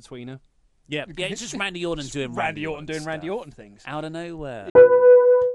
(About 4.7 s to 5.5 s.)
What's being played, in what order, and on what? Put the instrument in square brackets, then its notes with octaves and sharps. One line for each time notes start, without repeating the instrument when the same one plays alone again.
[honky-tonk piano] B4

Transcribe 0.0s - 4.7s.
tweener. Yeah, yeah. It's just Randy Orton Just doing Randy Orton doing stuff. Randy Orton things. out of nowhere.